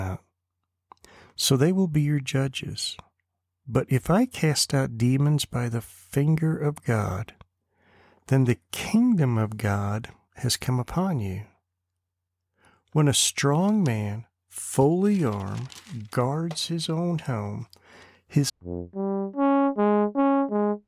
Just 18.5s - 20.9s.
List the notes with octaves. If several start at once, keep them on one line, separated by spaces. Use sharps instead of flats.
F2
G3
C#4
G#3
C#4
G#3